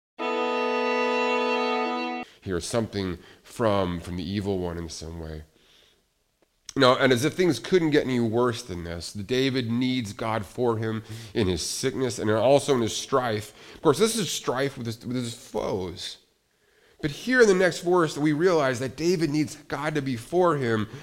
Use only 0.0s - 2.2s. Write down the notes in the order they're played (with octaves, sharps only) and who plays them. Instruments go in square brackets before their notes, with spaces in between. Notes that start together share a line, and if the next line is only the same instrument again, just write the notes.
[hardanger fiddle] B3 [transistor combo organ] E4 A4 D#5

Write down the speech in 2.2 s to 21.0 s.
here, something from, from the evil one in some way. Now, and as if things couldn't get any worse than this, David needs God for him in his sickness and also in his strife. Of course, this is strife with his, with his foes. But here in the next verse, we realize that David needs God to be for him,